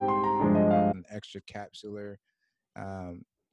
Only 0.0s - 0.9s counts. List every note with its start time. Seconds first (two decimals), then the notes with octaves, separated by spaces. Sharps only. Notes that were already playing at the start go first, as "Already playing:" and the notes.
Already playing: G#2 G3 C4 G5
0.08 C6
0.24 A#5
0.40 G2 F3 G#3 D4
0.55 D#5
0.71 F5